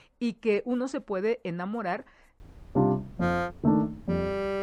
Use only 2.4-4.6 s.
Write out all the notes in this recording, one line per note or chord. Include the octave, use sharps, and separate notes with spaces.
C3 G3 D4 F4
F2 F3
D#3 A3 D4
F2 G3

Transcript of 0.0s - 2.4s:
y que uno se puede enamorar